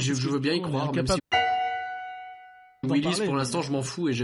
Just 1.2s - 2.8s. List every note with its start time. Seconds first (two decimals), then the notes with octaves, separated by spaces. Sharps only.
1.32 F#5 B6 F7